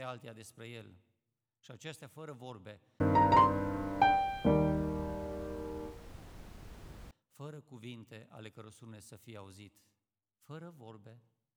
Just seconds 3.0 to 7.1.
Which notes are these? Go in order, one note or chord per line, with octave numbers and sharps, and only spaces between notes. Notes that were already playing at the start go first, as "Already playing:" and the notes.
Already playing: G2 D#3 C4
A#5
A#5
C6
G5
D#2 D#3 G3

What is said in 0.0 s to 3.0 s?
alteia despre el. Și acestea fără vorbe,